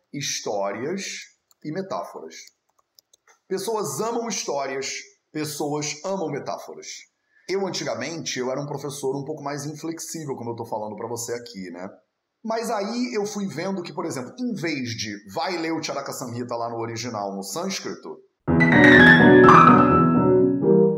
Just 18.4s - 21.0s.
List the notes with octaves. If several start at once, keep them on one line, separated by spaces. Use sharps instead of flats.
E2
B6
B2 F#3 B3 D4 A#6
A#6
A6
E2 G#6
A6
B2 F#3 B3 D4
E2 E6
D6
D#6
B2 F#3 B3 D4 D#6
E6
E2
B2 F#3 B3 D4
C#3
E3 G3 A#3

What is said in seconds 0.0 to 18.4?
histórias e metáforas. Pessoas amam histórias, pessoas amam metáforas. Eu antigamente eu era um professor um pouco mais inflexível, como eu estou falando para você aqui, né? Mas aí eu fui vendo que, por exemplo, em vez de vai ler o Charaka Samhita lá no original, no sânscrito,